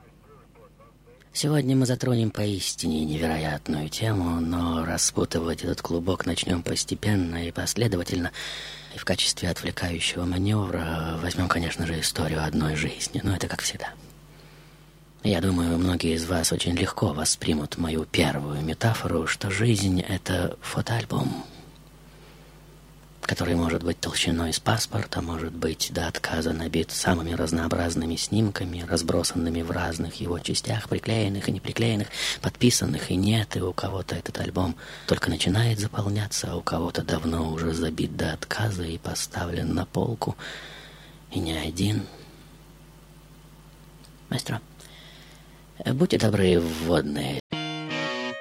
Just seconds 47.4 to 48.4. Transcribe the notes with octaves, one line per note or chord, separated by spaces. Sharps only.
D#3 F5
B2 C#5 D#5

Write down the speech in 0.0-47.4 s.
сегодня мы затронем поистине невероятную тему, но распутывать этот клубок начнем постепенно и последовательно. И в качестве отвлекающего маневра возьмем, конечно же, историю одной жизни, но это как всегда. Я думаю, многие из вас очень легко воспримут мою первую метафору, что жизнь— это фотоальбом, который может быть толщиной с паспорта, может быть до отказа набит самыми разнообразными снимками, разбросанными в разных его частях, приклеенных и не приклеенных, подписанных и нет, и у кого-то этот альбом только начинает заполняться, а у кого-то давно уже забит до отказа и поставлен на полку, и не один. Мастер, будьте добры, вводное